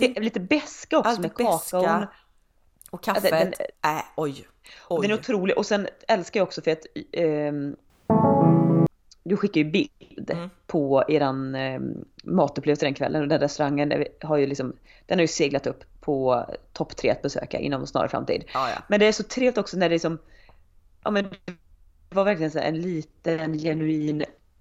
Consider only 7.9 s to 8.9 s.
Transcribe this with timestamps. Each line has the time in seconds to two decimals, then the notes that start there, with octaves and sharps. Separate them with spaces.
8.10 C#3 E3 G3 A3 B3
8.24 C#4
8.40 C#3 E3 G3 B3
8.69 C#3 E3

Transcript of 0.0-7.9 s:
Det är lite beska också alltså, med kakaon. Och kaffet, den, den, äh, oj, oj. Den är otrolig och sen älskar jag också för att eh,